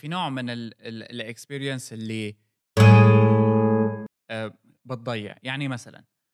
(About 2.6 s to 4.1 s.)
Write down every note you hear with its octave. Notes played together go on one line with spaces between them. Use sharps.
A2 G#3